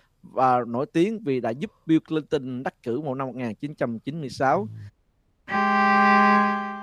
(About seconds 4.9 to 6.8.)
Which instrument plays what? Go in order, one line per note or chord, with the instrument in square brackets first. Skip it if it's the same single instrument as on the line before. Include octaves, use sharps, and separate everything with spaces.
[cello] G#3 G4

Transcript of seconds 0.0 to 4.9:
và nổi tiếng vì đã giúp Bill Clinton đắc cử vào năm 1996